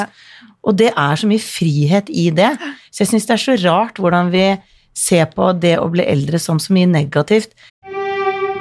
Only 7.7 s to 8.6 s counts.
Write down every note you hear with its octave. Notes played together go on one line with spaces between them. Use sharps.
G4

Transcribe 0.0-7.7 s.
Ja. Og det er så mye frihet i det. Så jeg syns det er så rart hvordan vi ser på det å bli eldre som så mye negativt,